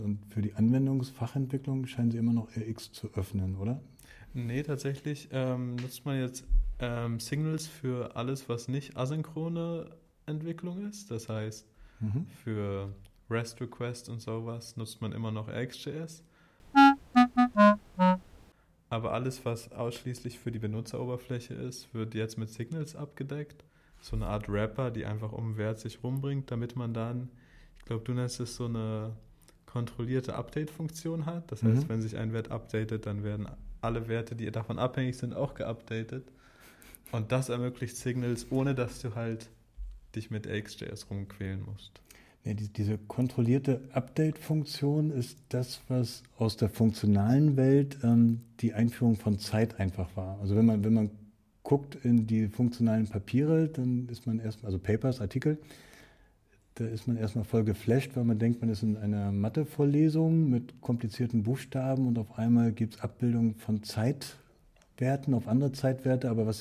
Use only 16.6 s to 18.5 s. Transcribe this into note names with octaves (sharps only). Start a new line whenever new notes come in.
C#4
B3
B3
G#3
F#3